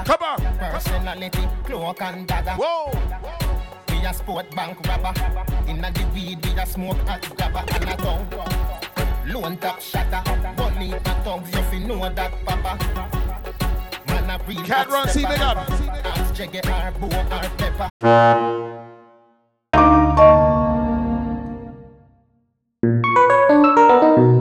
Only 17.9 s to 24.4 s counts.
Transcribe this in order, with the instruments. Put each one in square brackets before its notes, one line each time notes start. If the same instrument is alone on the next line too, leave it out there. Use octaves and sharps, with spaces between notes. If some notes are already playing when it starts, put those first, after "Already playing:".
[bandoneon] A#2
[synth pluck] D2 D#4 [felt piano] F5 A#5 D6
[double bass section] G1 C2 A#3 [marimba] D#5 C#6 [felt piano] A5
[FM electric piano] A#2
C#6
B4
C#5
D4
E6
A#4
B3
D#4
B2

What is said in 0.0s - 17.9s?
Come on. Personality, cloak and dagger. Whoa we a sport bank robber. Inna the weed we a smoke hot grabber and a tongue. Lone top shatter, bunny a tongue, you fi know that papa. Man a real Cat run, see big up. Ask Jaggy or Bo or Pepper.